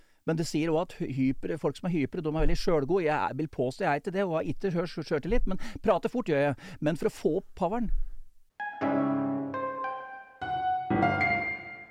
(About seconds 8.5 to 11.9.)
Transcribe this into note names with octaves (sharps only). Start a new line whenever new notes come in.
G#5
G#2 C#3 G3 C#4 E4 E5
C5
G5
F#5
G1
F5
C7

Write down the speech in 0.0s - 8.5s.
Men det sier òg at hyper, folk som er hypere, de er veldig sjølgode. Jeg vil påstå jeg er ikke det, og har ikke sjøltillit, men prater fort gjør jeg. Men for å få opp poweren